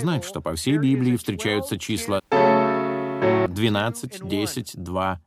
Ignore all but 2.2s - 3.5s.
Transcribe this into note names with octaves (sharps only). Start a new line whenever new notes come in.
C#3 F#3 A3 A4 A5
A2 F#3 A3